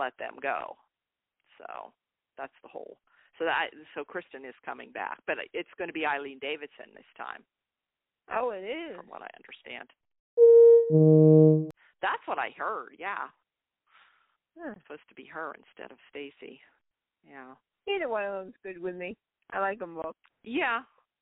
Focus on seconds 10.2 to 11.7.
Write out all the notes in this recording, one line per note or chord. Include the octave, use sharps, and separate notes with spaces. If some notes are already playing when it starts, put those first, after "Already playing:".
A#4
D#3